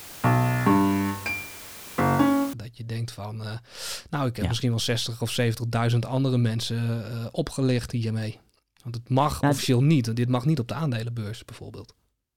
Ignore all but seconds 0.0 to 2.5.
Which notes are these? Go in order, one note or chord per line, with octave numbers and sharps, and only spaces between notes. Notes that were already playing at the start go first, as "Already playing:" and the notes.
B1
G2
D7
F#1
C#4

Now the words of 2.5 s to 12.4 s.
Dat je denkt van, eh, nou ik heb Ja. misschien wel 60 of 70.000 andere mensen eh, opgelicht hiermee. Want het mag Nou, officieel niet. want Dit mag niet op de aandelenbeurs bijvoorbeeld.